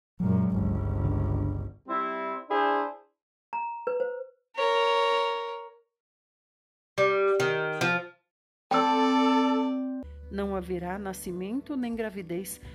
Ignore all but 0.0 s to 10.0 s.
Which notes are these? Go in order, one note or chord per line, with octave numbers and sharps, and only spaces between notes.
F#2 A#2 F#3 G#3
G1 C#2
D3
G3 C4 E4
D4 E4 G#4 C5
A#5
B4
C5
A#4 C#5
G3
D#3
F3
C4 A4 D5 G5 E6